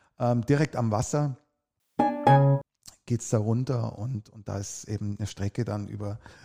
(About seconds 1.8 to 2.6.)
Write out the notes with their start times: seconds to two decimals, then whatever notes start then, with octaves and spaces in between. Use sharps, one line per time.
1.99 D4 G#5
2.27 C#3 G#5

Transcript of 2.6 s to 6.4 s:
geht's da runter und, und da ist eben eine Strecke dann über